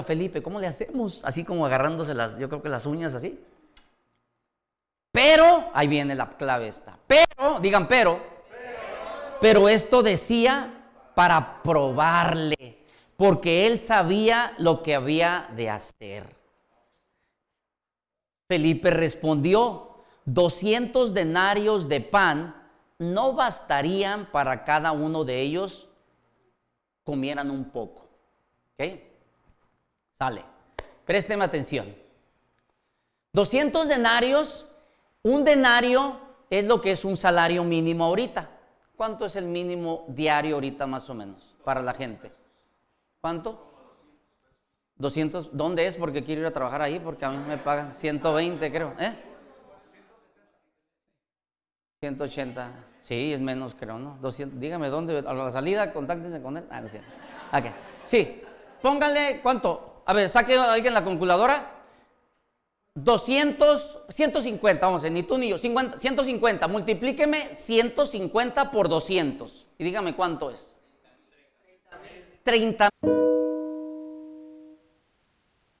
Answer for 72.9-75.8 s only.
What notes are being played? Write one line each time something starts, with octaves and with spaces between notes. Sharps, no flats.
D#4 B4